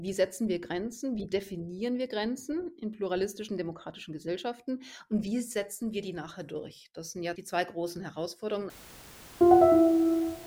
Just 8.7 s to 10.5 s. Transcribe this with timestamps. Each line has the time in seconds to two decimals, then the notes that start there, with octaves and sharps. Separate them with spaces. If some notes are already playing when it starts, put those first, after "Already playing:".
9.41 F4
9.51 F#5
9.61 E5
9.72 E4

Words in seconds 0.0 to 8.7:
Wie setzen wir Grenzen? Wie definieren wir Grenzen in pluralistischen, demokratischen Gesellschaften? Und wie setzen wir die nachher durch? Das sind ja die zwei großen Herausforderungen.